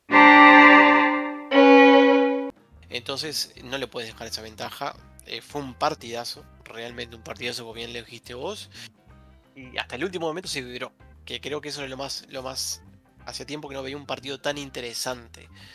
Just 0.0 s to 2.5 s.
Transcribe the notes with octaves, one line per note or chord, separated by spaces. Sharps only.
D4 G4 C5 D5 A5 A#5
C#4 B4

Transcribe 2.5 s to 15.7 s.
Entonces no le puedes dejar esa ventaja. Eh, fue un partidazo, realmente un partidazo, como bien le dijiste vos. Y hasta el último momento se vibró. Que creo que eso es lo más, lo más. Hace tiempo que no veía un partido tan interesante.